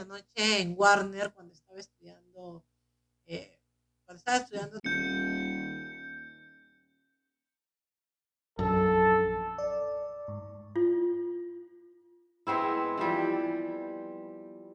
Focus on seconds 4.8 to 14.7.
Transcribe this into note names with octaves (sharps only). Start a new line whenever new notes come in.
D#1 G6 C#7
A#1 F#2 A4
D5
G#2
F4
G#3 B3 C4 E4
E3 F3 G3